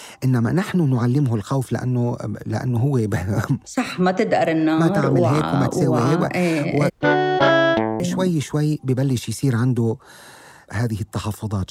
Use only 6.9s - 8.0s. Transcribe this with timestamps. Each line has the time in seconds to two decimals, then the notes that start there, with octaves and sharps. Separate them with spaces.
7.03 D3 B3 D4 F#4
7.40 C#3 G3 C#4 E4
7.77 A2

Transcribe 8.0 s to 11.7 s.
وشوي شوي ببلش يصير عنده هذه التحفظات.